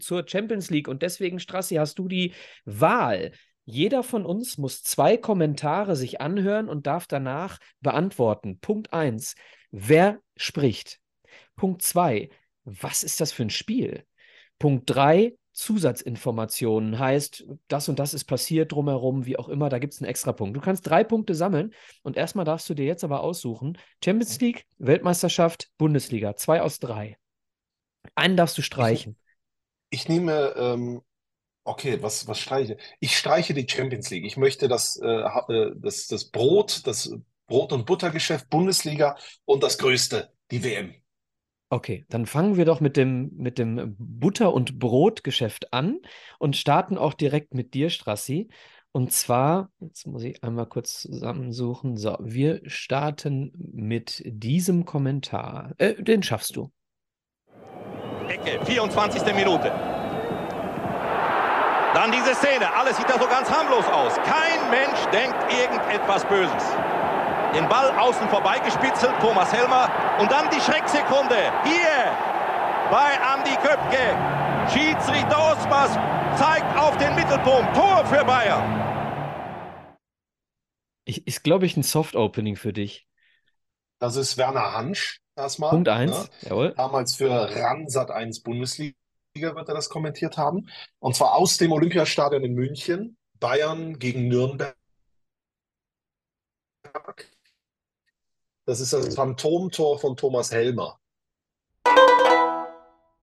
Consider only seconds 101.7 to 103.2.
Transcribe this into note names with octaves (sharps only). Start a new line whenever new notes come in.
D3 G3 B3 B4
C5
B4
C5
E3 B3 B4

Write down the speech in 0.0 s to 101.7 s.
zur Champions League. Und deswegen, Strassi, hast du die Wahl. Jeder von uns muss zwei Kommentare sich anhören und darf danach beantworten. Punkt 1. Wer spricht? Punkt 2. Was ist das für ein Spiel? Punkt 3. Zusatzinformationen heißt, das und das ist passiert drumherum, wie auch immer, da gibt es einen extra Punkt. Du kannst drei Punkte sammeln und erstmal darfst du dir jetzt aber aussuchen: Champions League, Weltmeisterschaft, Bundesliga, zwei aus drei. Einen darfst du streichen. Ich, ich nehme, ähm, okay, was, was streiche? Ich streiche die Champions League. Ich möchte das, äh, äh, das, das Brot, das Brot- und Buttergeschäft Bundesliga und das Größte, die WM. Okay, dann fangen wir doch mit dem, mit dem Butter- und Brotgeschäft an und starten auch direkt mit dir, Strassi. Und zwar, jetzt muss ich einmal kurz zusammensuchen. So, wir starten mit diesem Kommentar. Äh, den schaffst du. Ecke, 24. Minute. Dann diese Szene. Alles sieht da so ganz harmlos aus. Kein Mensch denkt irgendetwas Böses. Den Ball außen vorbeigespitzelt, Thomas Helmer. Und dann die Schrecksekunde. Hier bei Andy Köpke. Schiedsrichter Osmas zeigt auf den Mittelpunkt. Tor für Bayern. Ich, ist, glaube ich, ein Soft-Opening für dich. Das ist Werner Hansch erstmal. Punkt 1, ne? jawohl. Damals für RAN 1 Bundesliga wird er das kommentiert haben. Und zwar aus dem Olympiastadion in München. Bayern gegen Nürnberg. Das ist das Phantomtor von Thomas Helmer.